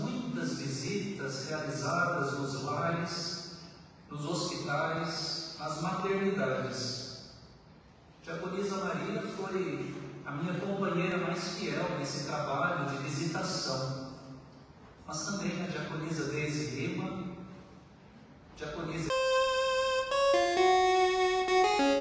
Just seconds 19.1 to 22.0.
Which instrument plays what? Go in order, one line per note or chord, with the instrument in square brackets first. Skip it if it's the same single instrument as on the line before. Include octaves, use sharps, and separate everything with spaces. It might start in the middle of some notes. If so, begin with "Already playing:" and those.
Already playing: [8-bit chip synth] C5
C#5
F4
F#4
F#4
G#4
C#4